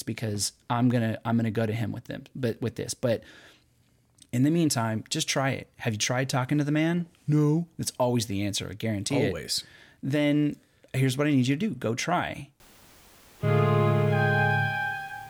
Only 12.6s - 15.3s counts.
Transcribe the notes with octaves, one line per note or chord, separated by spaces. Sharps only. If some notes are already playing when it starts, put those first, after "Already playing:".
A2 D3 G#3 A3 F4 G#4
G5 G#5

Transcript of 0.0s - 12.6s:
because I'm going to I'm going to go to him with them but with this. But in the meantime, just try it. Have you tried talking to the man? No. It's always the answer. I guarantee it. Always. Then here's what I need you to do. Go try.